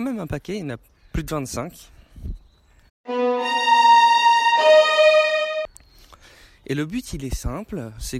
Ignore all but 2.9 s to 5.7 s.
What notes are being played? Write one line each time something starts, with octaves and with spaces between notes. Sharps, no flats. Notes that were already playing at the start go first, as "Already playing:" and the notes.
B3
A#5
D#5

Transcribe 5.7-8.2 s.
Et le but il est simple, c'est